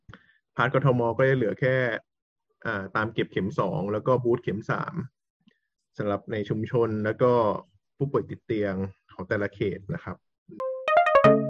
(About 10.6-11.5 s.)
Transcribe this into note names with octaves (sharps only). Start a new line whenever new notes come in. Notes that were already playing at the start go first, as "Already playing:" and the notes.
Already playing: C5
D#5
F5
D#5
C#5
C#3 A3 D#5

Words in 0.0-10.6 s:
พาร์ทกทมก็จะเหลือแค่อ่า ตามเก็บเข็มสองแล้วก็บูธเข็มสามสำหรับในชุมชนแล้วก็ผู้ป่วยติดเตียงของแต่ละเขตนะครับ